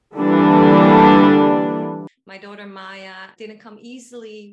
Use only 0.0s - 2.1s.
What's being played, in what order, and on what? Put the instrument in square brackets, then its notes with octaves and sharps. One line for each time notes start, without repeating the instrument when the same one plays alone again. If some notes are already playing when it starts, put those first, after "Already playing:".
[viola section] D3 E3 G3 A#3 D4